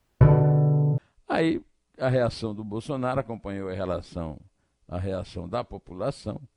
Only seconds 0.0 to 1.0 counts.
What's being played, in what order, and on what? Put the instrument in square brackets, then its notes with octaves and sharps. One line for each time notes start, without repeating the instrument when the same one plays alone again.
[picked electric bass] B2 D3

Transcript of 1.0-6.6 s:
Aí a reação do Bolsonaro acompanhou a relação, a reação da população